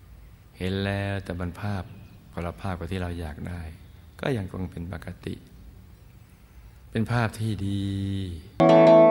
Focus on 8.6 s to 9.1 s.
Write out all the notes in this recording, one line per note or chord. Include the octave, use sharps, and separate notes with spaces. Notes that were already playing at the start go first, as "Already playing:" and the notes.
Already playing: E3 B3 C#4
A3
A3